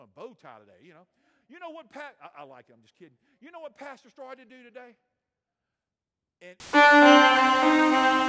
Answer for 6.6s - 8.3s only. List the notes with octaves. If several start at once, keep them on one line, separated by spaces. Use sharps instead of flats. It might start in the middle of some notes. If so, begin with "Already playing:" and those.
D4
C4
C4
D#4
C4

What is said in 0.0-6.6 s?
a bow tie today, you know. You know what, Pat? I, I like it. I'm just kidding. You know what Pastor started to do today? And,